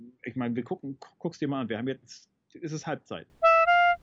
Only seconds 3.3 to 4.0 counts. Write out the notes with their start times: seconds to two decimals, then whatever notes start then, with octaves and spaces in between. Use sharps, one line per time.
3.42 E5
3.66 F5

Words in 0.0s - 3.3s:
ich meine, wir gucken, guck's dir mal an. Wir haben jetzt ist es Halbzeit.